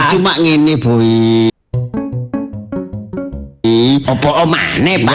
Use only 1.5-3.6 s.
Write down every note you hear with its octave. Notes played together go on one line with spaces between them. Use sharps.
B2
A3 C#4
B2
A3 C#4
G#2
F#3 C#4
G#2
F#3 C#4
C#2